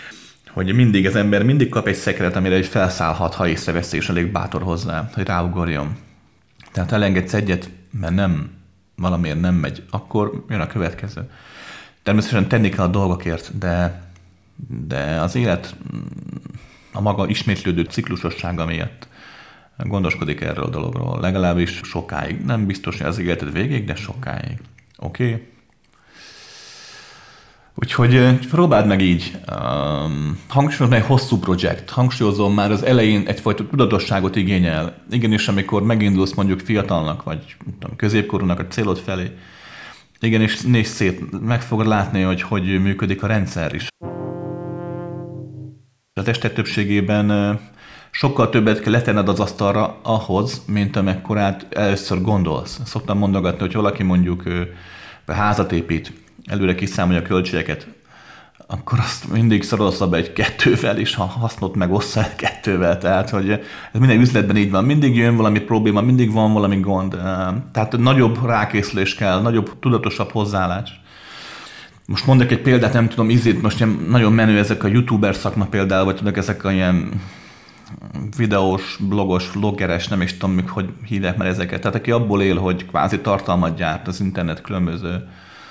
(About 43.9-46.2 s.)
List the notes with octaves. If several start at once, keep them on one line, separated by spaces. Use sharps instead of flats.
G#2 C3 F3 D#4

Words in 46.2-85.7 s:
A testet többségében sokkal többet kell letenned az asztalra ahhoz, mint amekkorát először gondolsz. Szoktam mondogatni, hogy valaki mondjuk házat épít, előre kiszámolja a költségeket, akkor azt mindig szorolsz be egy kettővel, és ha hasznot meg ossza kettővel. Tehát, hogy ez minden üzletben így van. Mindig jön valami probléma, mindig van valami gond. Tehát nagyobb rákészülés kell, nagyobb, tudatosabb hozzáállás. Most mondok egy példát, nem tudom, ízét, most nagyon menő ezek a youtuber szakma például, vagy tudok ezek a ilyen videós, blogos, vloggeres, nem is tudom, hogy hívják már ezeket. Tehát aki abból él, hogy kvázi tartalmat gyárt az internet különböző